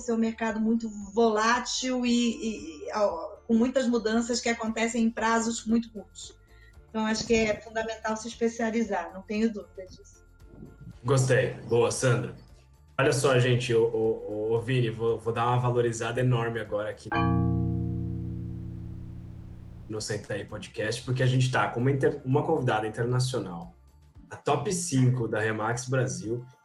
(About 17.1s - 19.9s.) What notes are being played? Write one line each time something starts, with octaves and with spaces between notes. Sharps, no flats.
E2 A#2 F3 C4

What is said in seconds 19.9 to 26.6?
no Senta aí Podcast, porque a gente está com uma, inter, uma convidada internacional, a top 5 da Remax Brasil,